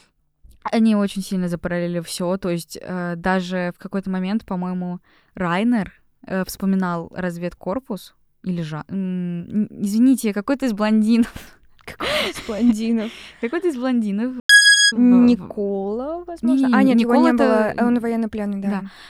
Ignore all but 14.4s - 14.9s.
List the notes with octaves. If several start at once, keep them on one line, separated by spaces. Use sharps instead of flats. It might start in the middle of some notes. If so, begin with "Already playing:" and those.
G#6